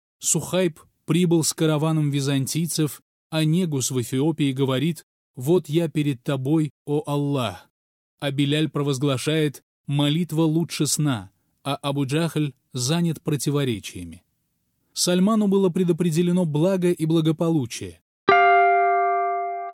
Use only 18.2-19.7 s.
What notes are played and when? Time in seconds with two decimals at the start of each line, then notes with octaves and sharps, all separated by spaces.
18.29 G4 F5